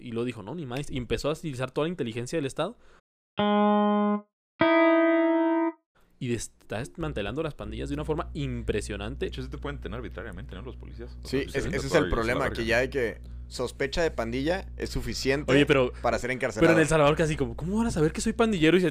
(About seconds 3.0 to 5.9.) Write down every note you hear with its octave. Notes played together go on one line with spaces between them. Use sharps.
G#3
D#4 E4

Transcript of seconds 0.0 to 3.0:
y luego dijo, no, ni más, y empezó a utilizar toda la inteligencia del Estado